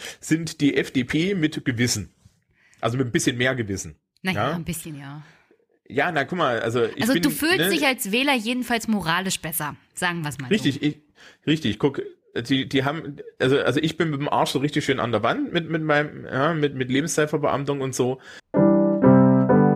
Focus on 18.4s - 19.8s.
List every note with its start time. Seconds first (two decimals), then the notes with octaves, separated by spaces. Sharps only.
18.54 E3 G3 D4
19.02 C3 G3 C4
19.49 D3 G3 B3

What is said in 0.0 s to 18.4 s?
sind die FDP mit Gewissen. Also mit ein bisschen mehr Gewissen. Naja, ja? ein bisschen, ja. Ja, na guck mal, also ich Also bin, du fühlst ne, dich als Wähler jedenfalls moralisch besser, sagen wir es mal Richtig, so. ich, richtig, guck, die, die haben, also, also ich bin mit dem Arsch so richtig schön an der Wand mit, mit meinem, ja, mit, mit Lebenszeitverbeamtung und so.